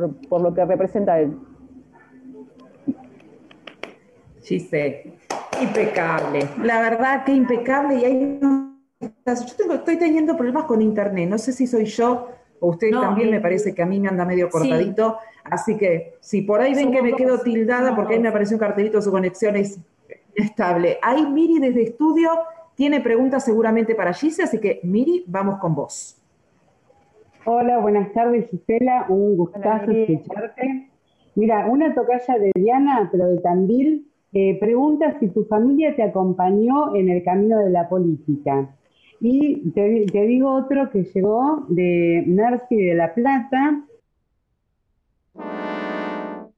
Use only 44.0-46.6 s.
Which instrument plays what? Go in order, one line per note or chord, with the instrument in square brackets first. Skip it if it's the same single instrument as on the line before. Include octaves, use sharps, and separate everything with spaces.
[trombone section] F#3 G#3 A3 B3 D4 D#4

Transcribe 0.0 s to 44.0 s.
lo que representa él. Gise, impecable. La verdad que impecable y ahí yo tengo, estoy teniendo problemas con internet. No sé si soy yo o usted también, me parece que a mí me anda medio cortadito. Así que si por ahí ven que me quedo tildada porque ahí me apareció un cartelito, su conexión es estable. Ahí Miri desde estudio tiene preguntas seguramente para Gise, así que Miri, vamos con vos. Hola, buenas tardes Gisela, un gustazo escucharte. Mira, una tocaya de Diana, pero de Tandil, eh, pregunta si tu familia te acompañó en el camino de la política. Y te, digo otro que llegó de Narci de La Plata,